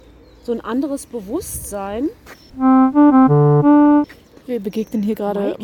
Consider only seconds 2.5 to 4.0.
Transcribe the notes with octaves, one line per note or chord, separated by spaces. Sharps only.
C4
D4
C4
D3
D4